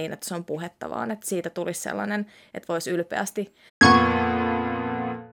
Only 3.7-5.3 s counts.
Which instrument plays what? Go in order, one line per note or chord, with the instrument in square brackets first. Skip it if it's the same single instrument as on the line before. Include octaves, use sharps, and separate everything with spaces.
[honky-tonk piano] F2 A#2 B3 [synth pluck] C#6 G#6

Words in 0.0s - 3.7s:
niin, että se on puhetta, vaan että siitä tulisi sellainen, että voisi ylpeästi,